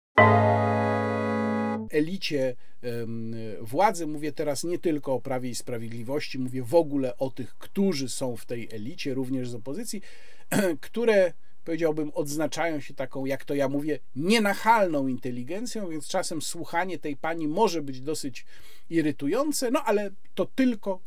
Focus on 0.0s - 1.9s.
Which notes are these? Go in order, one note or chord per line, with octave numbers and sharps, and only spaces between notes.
G#2 A3 C#4 G#4 B4 D#5 F5 A5